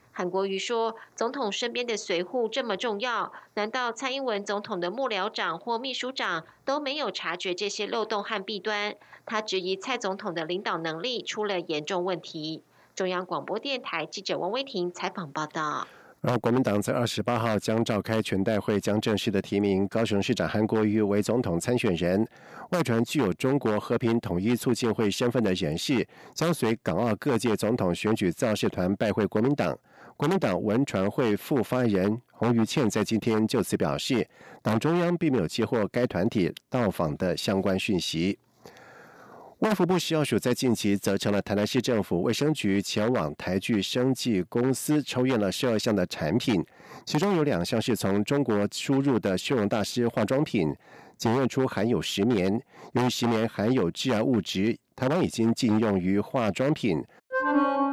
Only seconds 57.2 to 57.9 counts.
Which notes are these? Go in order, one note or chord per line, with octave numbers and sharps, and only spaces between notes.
C5
D4
C#4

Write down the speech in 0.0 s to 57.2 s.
韩国瑜说，总统身边的随护这么重要，难道蔡英文总统的幕僚长或秘书长都没有察觉这些漏洞和弊端？他质疑蔡总统的领导能力出了严重问题。中央广播电台记者王威婷采访报道。而国民党在二十八号将召开全代会，将正式的提名高雄市长韩国瑜为总统参选人。外传具有中国和平统一促进会身份的人士，将随港澳各界总统选举造势团拜会国民党。国民党文传会副发言人洪于倩在今天就此表示，党中央并没有接获该团体到访的相关讯息。外服部食药署在近期责成了台南市政府卫生局前往台剧生技公司抽验了十二项的产品，其中有两项是从中国输入的修容大师化妆品，检验出含有石棉，由于石棉含有致癌物质，台湾已经禁用于化妆品。